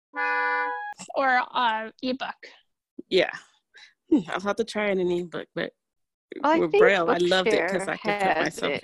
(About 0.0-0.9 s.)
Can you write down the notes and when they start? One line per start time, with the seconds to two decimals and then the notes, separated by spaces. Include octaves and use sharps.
0.16 D4 B4 G#5